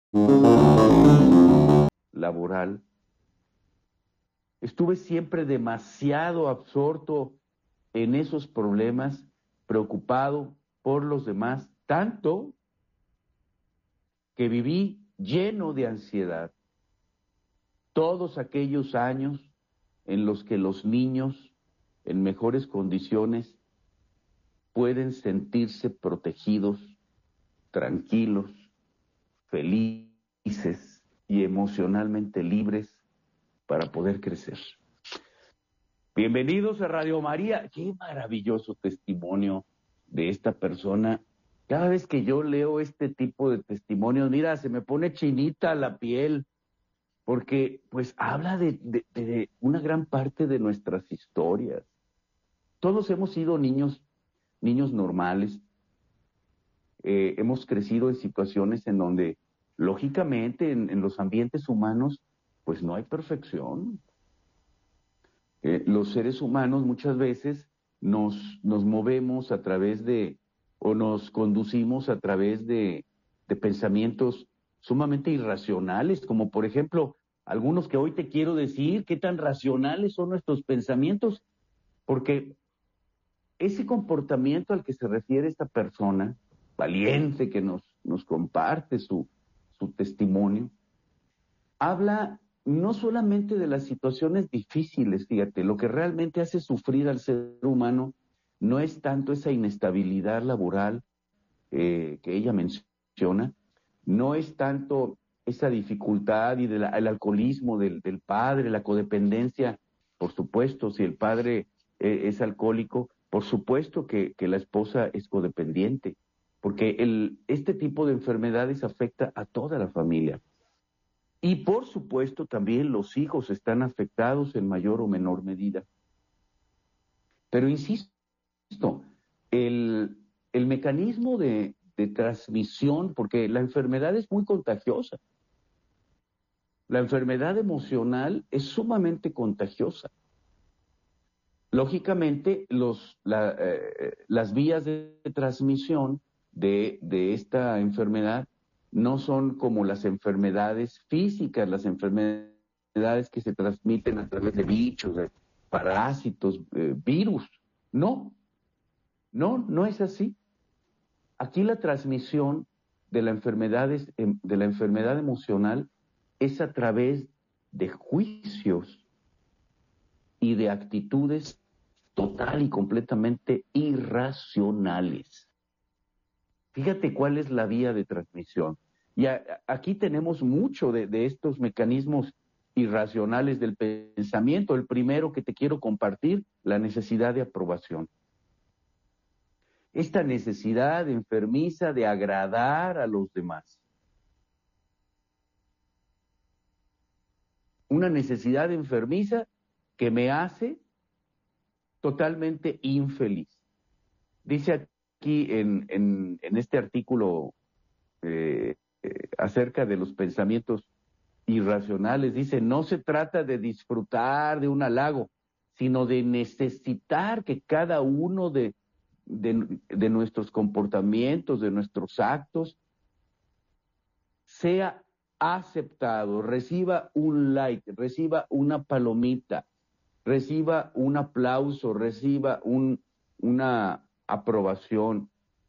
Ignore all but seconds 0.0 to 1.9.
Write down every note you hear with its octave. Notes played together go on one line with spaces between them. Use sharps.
G#2
C#3
A#2
D2
A2
A1
D3
C2
F2
D2
D2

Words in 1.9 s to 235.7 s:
laboral. Estuve siempre demasiado absorto en esos problemas, preocupado por los demás, tanto que viví lleno de ansiedad. Todos aquellos años en los que los niños en mejores condiciones pueden sentirse protegidos, tranquilos, felices y emocionalmente libres para poder crecer. Bienvenidos a Radio María. Qué maravilloso testimonio de esta persona. Cada vez que yo leo este tipo de testimonios, mira, se me pone chinita la piel, porque pues habla de, una gran parte de nuestras historias. Todos hemos sido niños, niños normales. Eh, hemos crecido en situaciones en donde, lógicamente, en los ambientes humanos, pues no hay perfección eh, los seres humanos muchas veces nos, nos movemos a través de, o nos conducimos a través de, de pensamientos sumamente irracionales, como por ejemplo algunos que hoy te quiero decir, qué tan racionales son nuestros pensamientos, porque ese comportamiento al que se refiere esta persona, valiente que nos, nos comparte su, su testimonio, habla no solamente de las situaciones difíciles, fíjate, lo que realmente hace sufrir al ser humano no es tanto esa inestabilidad laboral eh, que ella menciona, no es tanto esa dificultad y del el alcoholismo del, del, padre, la codependencia, por supuesto, si el padre eh, es alcohólico, por supuesto que, la esposa es codependiente, porque este tipo de enfermedades afecta a toda la familia. Y por supuesto también los hijos están afectados en mayor o menor medida. Pero insisto, el, mecanismo de transmisión, porque la enfermedad es muy contagiosa. La enfermedad emocional es sumamente contagiosa. Lógicamente, los, la, eh, las vías de transmisión de, de, esta enfermedad no son como las enfermedades físicas, las enfermedades que se transmiten a través de bichos, de parásitos, eh, virus. No, no, no es así. Aquí la transmisión de la enfermedad, em, de la enfermedad emocional es a través de juicios y de actitudes total y completamente irracionales. Fíjate cuál es la vía de transmisión. Y aquí tenemos mucho de, de estos mecanismos irracionales del pensamiento. El primero que te quiero compartir, la necesidad de aprobación. Esta necesidad enfermiza de agradar a los demás. Una necesidad enfermiza que me hace totalmente infeliz. Dice aquí en, este artículo eh, eh, acerca de los pensamientos irracionales, dice, no se trata de disfrutar de un halago, sino de necesitar que cada uno de, de nuestros comportamientos, de nuestros actos, sea aceptado, reciba un like, reciba una palomita, reciba un aplauso, reciba un, una aprobación.